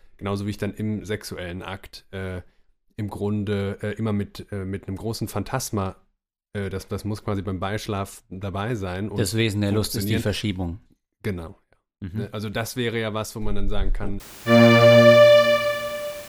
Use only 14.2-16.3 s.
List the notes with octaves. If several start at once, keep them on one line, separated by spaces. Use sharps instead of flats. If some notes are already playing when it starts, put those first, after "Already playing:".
A#2 D5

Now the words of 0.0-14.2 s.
Genauso wie ich dann im sexuellen Akt äh, im Grunde äh, immer mit, äh, mit einem großen Phantasma, äh, das, das muss quasi beim Beischlaf dabei sein. das Wesen der Lust ist die Verschiebung. Genau. Mhm. Ne, also das wäre ja was, wo man dann sagen kann.